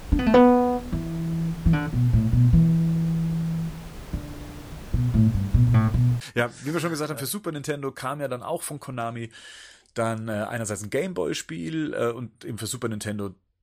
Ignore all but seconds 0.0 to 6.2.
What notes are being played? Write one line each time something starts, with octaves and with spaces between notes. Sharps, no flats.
D4
B3
A3
B3
E3
E3
D3
B2
A2
B2
E3
D3
B2
A2
G2
B2
B2
A2
B2